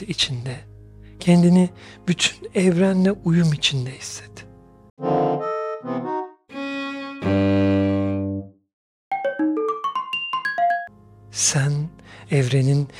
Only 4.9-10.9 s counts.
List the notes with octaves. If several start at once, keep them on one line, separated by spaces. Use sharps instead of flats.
D3 D#3 F3 C4
A4 D#5
C3 E3 B3 C4
D#4 F#4
C#4
G2
G5
C#5
D#4
A4
D6
C#6
C6
F7
C6
G#6
F5
G#6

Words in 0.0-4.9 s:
içinde kendini bütün evrenle uyum içinde hisset.